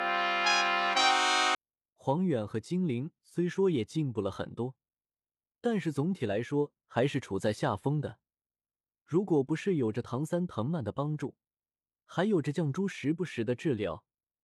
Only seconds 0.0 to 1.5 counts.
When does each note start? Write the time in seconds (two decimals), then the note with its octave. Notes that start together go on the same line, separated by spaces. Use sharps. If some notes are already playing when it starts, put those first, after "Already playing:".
Already playing: G3 C4 F4
0.43 G#5
0.94 C4 D#4 F#4 G5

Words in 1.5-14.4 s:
黄远和精灵虽说也进步了很多，但是总体来说还是处在下风的。如果不是有着唐三藤蔓的帮助，还有着绛珠时不时的治疗。